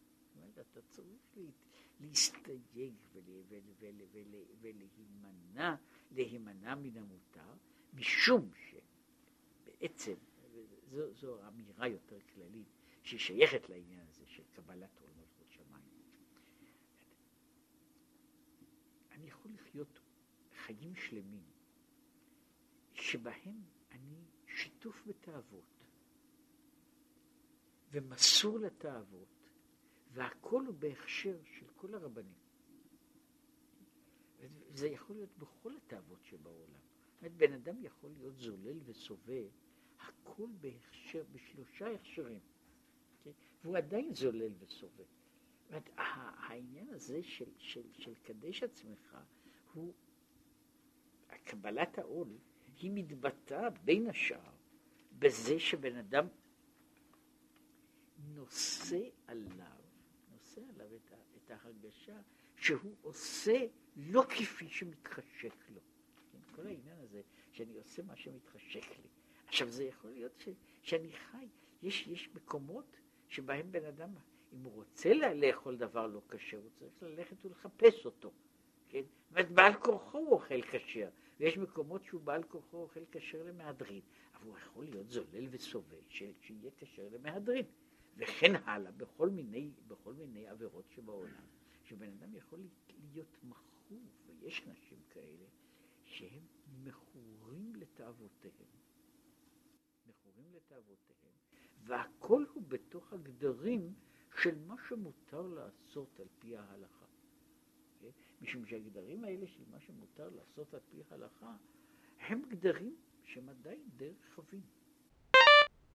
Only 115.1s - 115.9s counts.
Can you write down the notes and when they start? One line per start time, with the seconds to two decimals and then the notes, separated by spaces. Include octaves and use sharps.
115.34 C5
115.41 A#5
115.47 D5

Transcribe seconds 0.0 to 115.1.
אומרת, אתה צריך להסתייג ולהימנע, להימנע מן המותר, משום שבעצם, זו, זו אמירה יותר כללית, ששייכת לעניין הזה של קבלת עול מלכות שמיים. אני יכול לחיות חיים שלמים שבהם אני שיתוף בתאוות ומסור לתאוות והכל הוא בהכשר של כל הרבנים. זה יכול להיות בכל התאוות שבעולם. זאת בן אדם יכול להיות זולל וסובב, הכל בהכשר, בשלושה הכשרים. כן? והוא עדיין זולל וסובב. זאת אומרת, העניין הזה של, של, של קדש עצמך הוא, קבלת העול היא מתבטאה בין השאר בזה שבן אדם נושא עליו, נושא עליו את, את ההרגשה שהוא עושה לא כפי שמתחשק לו. כן, כל העניין הזה שאני עושה מה שמתחשק לי. עכשיו זה יכול להיות ש, שאני חי, יש, יש מקומות שבהם בן אדם, אם הוא רוצה לאכול דבר לא כשר, הוא צריך ללכת ולחפש אותו. כן? זאת אומרת, בעל כורחו הוא אוכל כשר, ויש מקומות שהוא בעל כורחו אוכל כשר למהדרין, אבל הוא יכול להיות זולל וסובל, שיהיה כשר למהדרין, וכן הלאה, בכל מיני, בכל מיני עבירות שבעולם, שבן אדם יכול להיות מכור, ויש נשים כאלה, שהם מכורים לתאוותיהם, מכורים לתאוותיהם, והכל הוא בתוך הגדרים של מה שמותר לעשות על פי ההלכה. כן? משום שהגדרים האלה של מה שמותר לעשות על פי ההלכה, הם גדרים שהם עדיין די רחבים.